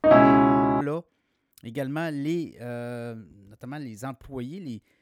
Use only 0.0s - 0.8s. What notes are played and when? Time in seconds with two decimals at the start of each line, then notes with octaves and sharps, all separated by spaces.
0.04 D#4
0.11 C#2 B2 G#3 C#4 E4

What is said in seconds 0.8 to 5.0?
là. Également, les, euh, notamment les employés, les,